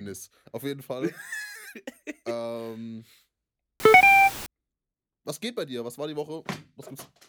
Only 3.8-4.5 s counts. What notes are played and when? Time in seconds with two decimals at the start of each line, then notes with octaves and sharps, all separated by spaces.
3.85 A4
3.94 F#5
4.03 G5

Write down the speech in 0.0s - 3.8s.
Dennis. Auf jeden Fall. ähm,